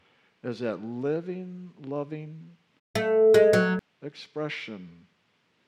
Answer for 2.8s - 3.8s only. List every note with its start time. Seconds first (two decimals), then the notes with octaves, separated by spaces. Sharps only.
2.95 A3
3.34 G#3
3.53 F#3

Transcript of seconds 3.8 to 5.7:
expression